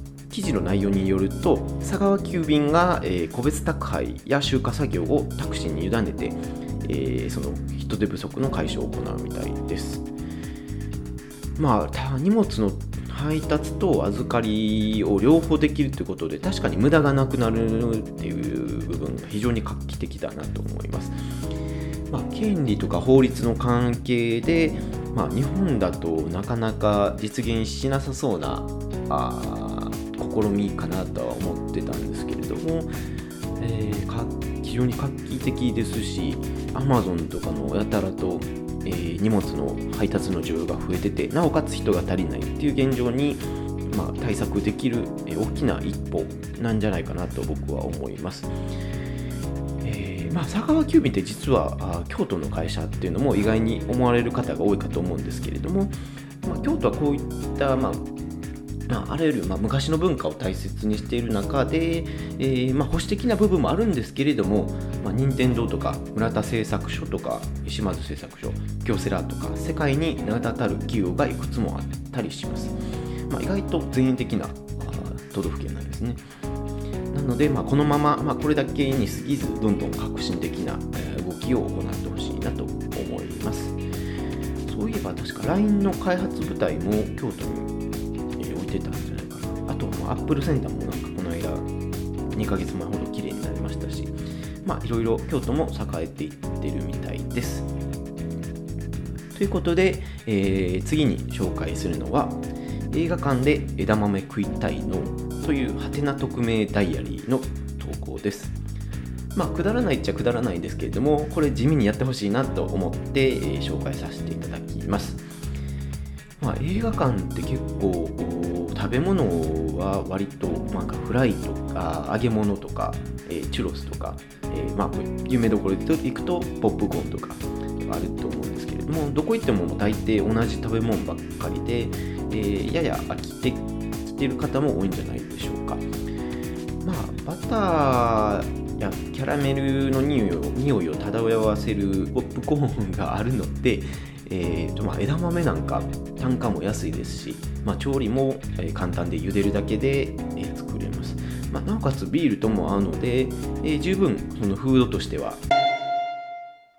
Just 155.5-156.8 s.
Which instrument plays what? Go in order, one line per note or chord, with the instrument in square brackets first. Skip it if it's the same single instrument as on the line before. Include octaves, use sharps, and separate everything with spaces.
[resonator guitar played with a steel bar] F5